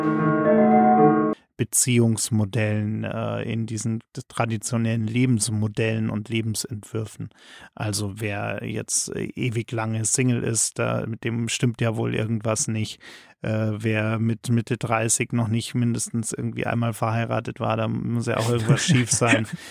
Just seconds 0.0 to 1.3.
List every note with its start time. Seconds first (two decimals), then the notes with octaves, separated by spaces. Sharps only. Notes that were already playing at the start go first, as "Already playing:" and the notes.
Already playing: D#3 A3 D#4
0.19 D#3
0.45 A3 D#4 D#5
0.58 F#4 F#5
0.71 D#4 F#4 F#5
0.84 F#4 F#5
0.98 D#3 A4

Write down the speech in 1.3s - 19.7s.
Beziehungsmodellen, äh, in diesen traditionellen Lebensmodellen und Lebensentwürfen. Also wer jetzt äh, ewig lange Single ist, da, mit dem stimmt ja wohl irgendwas nicht. Äh, wer mit Mitte 30 noch nicht mindestens irgendwie einmal verheiratet war, da muss ja auch irgendwas schief sein.